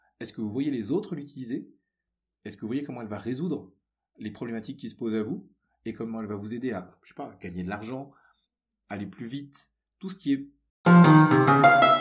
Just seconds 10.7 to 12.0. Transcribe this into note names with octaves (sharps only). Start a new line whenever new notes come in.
F3
D#3
C3
C#3
F5
E5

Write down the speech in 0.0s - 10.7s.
Est-ce que vous voyez les autres l'utiliser Est-ce que vous voyez comment elle va résoudre les problématiques qui se posent à vous et comment elle va vous aider à, je sais pas, gagner de l'argent, aller plus vite, tout ce qui est